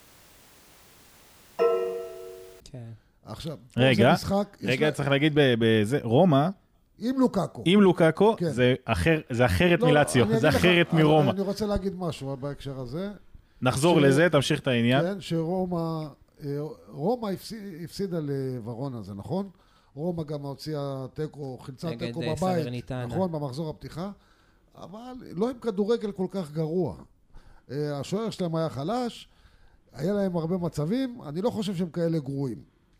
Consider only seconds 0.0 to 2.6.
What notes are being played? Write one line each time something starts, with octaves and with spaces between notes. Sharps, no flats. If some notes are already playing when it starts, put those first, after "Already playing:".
F#4 A4 A#4 E5 B5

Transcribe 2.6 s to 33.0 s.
כן. עכשיו, רגע, זה משחק, רגע, לה- צריך להגיד ב- בזה, רומא, עם לוקאקו. עם לוקאקו, כן. זה אחר- זה אחרת לא, מלאציו, זה לך, אחרת אני- מרומא. אני רוצה להגיד משהו בהקשר הזה. נחזור ש- לזה, תמשיך את העניין. כן, שרומא, אה, רומא הפסיד- הפסידה לוורונה, זה נכון? רומא גם הוציאה תיקו, חילצה תיקו אה, בבית. נכון, במחזור הפתיחה, אבל לא עם כדורגל כל כך גרוע. אה, השוער שלהם היה חלש, היה להם הרבה מצבים, אני לא חושב שהם כאלה גרועים.